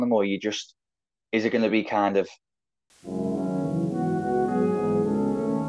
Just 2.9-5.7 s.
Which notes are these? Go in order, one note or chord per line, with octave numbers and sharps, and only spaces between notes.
G#1 F#2 C#3 G#3 E4
D#2 D#3 F#3 C#4
F#2 C#3 E3
G#2 E3 B3 F#4
C#2 B2 G#3 B3 F#4
G#2 F#3 B3 G#4
G#1 G#2 E3
C#2 B2 G#3 C#4 A4
D#2 D#3 A3 C#4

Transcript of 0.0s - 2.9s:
them, or you just is it going to be kind of